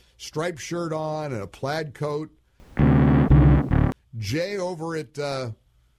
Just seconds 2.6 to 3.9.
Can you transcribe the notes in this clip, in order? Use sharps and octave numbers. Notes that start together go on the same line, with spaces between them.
D2 C3
C2 D3 D#3
D1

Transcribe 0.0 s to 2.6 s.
striped shirt on and a plaid coat.